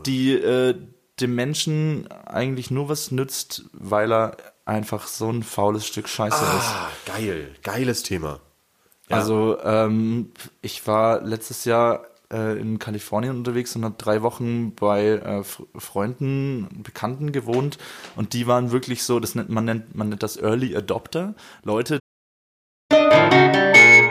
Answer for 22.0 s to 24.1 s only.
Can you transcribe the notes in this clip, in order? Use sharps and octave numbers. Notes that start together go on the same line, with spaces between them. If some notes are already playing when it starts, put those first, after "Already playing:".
D4 D#5
A2 D#3 F3
C#3 D#4 F#4
G3
A#2 A#3 G#4 C#7